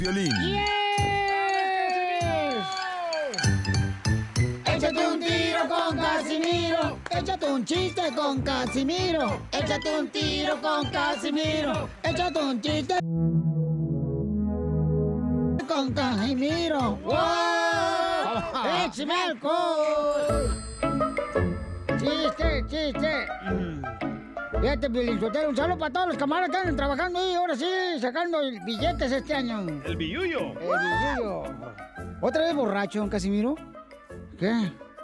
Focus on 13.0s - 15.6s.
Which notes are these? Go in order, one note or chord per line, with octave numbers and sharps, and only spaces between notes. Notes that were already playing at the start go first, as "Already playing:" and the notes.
Already playing: E3
D#2
D#2
D#2
C#3
D#2
G#3
B3
D#3
D#3
G#3
E2